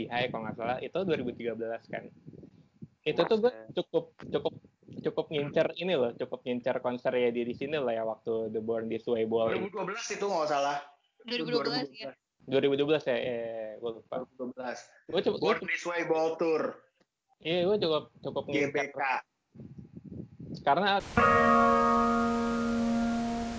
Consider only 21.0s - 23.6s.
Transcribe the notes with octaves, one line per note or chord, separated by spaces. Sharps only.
A#3 C#5 D#5